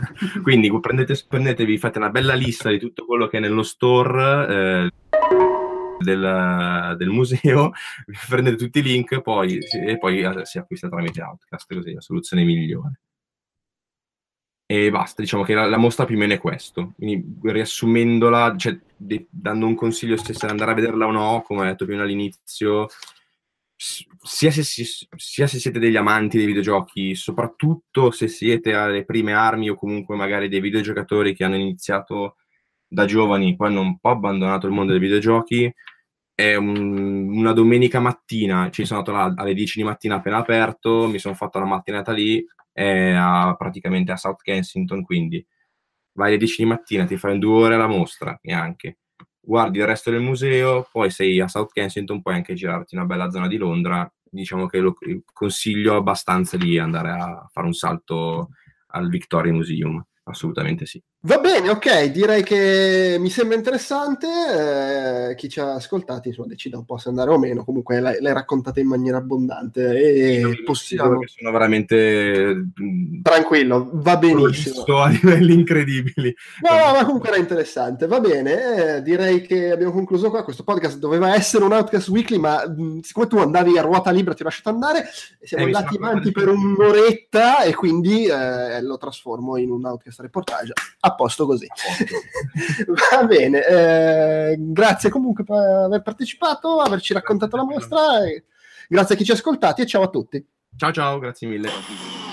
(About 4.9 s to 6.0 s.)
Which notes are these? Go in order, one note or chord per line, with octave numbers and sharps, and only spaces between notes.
D#5
B5
F#4
A#5